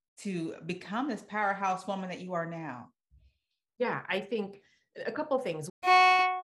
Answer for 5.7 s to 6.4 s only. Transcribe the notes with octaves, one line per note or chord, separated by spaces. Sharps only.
F#4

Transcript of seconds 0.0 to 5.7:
to become this powerhouse woman that you are now? Yeah i think a couple things.